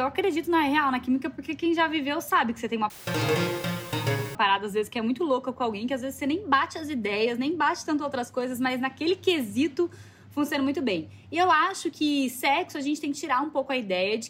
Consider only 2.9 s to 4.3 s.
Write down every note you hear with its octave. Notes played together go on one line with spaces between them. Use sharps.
F3
D#3
C#3
D#3
F3
F3
D#3
C#3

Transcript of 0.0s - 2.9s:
Eu acredito na real, na química, porque quem já viveu sabe que você tem uma